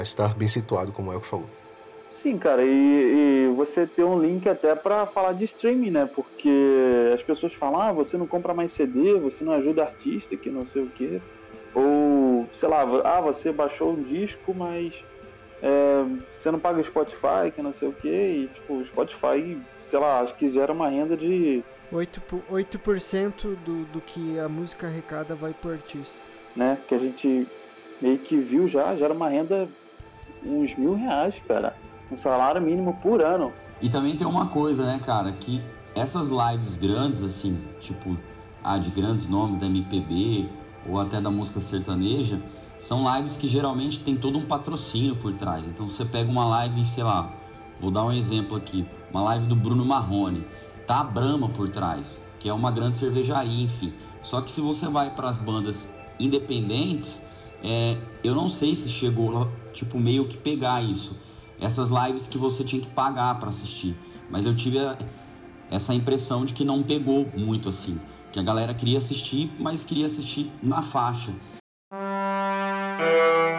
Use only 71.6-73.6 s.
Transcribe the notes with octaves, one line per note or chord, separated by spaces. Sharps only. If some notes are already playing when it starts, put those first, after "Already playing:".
G3
E3